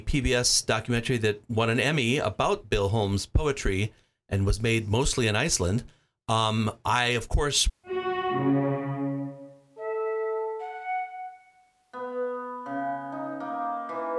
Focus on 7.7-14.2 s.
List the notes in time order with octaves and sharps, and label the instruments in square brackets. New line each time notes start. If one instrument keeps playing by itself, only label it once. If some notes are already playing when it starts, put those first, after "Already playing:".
[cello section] F#4
C#3
[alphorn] A4 [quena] E5
[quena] F#5
[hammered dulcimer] B3
C#3
D#4
A#3
E3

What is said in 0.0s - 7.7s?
PBS documentary that won an Emmy about Bill Holm's poetry and was made mostly in Iceland. Um, I, of course,